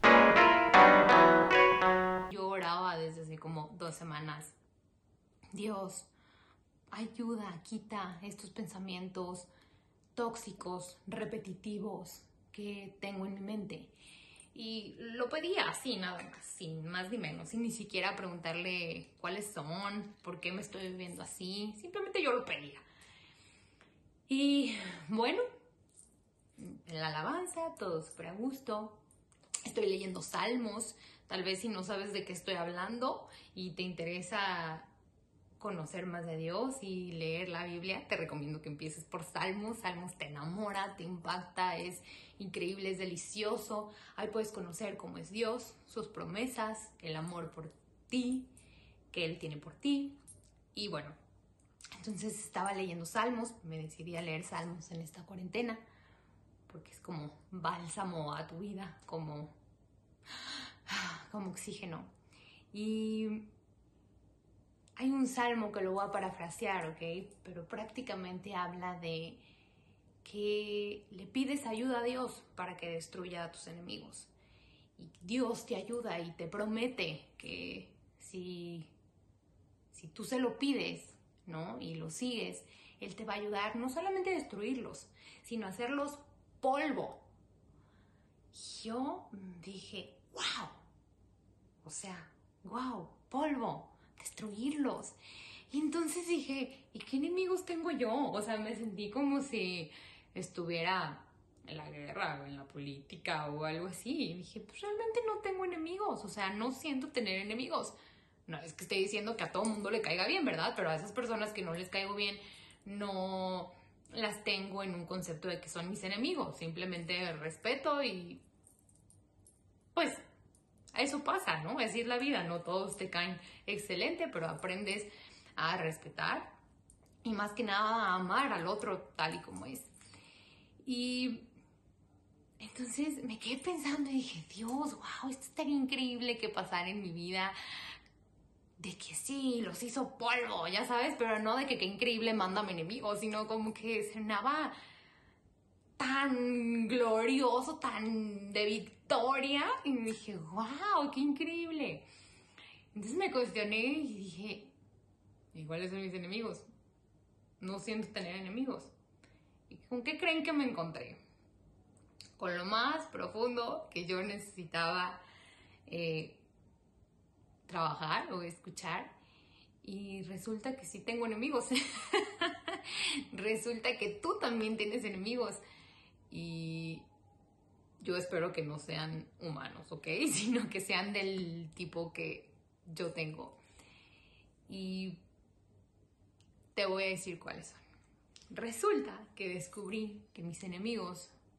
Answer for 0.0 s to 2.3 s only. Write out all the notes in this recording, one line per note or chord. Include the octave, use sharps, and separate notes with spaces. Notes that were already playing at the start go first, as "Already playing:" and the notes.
A#2 G#3 A#3 C#4 G#4 B4
E4 F4 A#4
F#3 G3 B3 D4 D#4 F#4
E3 F#3 B3
F#4 B4 C#5
F#3